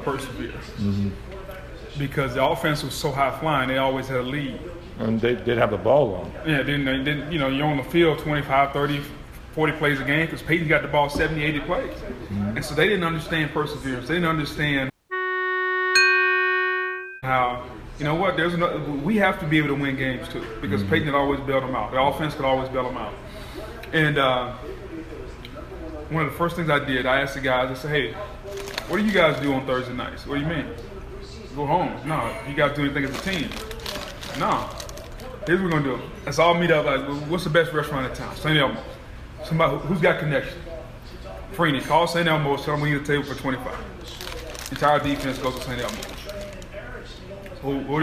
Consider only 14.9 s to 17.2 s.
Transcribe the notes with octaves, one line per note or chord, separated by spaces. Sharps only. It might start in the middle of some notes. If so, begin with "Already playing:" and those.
F#4
G6 D#7